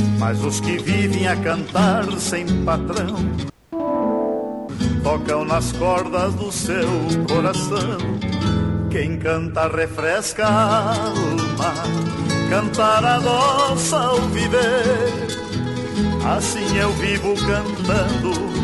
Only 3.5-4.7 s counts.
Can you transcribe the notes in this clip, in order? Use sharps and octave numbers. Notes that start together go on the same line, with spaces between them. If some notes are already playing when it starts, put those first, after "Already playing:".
E4
D4
C4
B3
A3